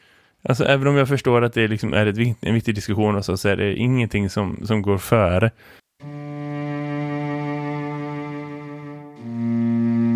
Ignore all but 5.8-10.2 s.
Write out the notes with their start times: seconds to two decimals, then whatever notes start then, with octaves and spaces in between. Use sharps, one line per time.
6.05 D3
9.21 A#2